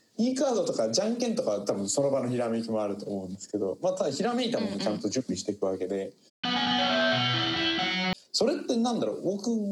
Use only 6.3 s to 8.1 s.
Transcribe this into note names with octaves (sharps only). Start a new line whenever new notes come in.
B3 F#5
G#5
B3 F#5
C#5
B3 E5
B2 F#5
E4
E4
F#3 F#5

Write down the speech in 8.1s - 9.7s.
それってなんだろう僕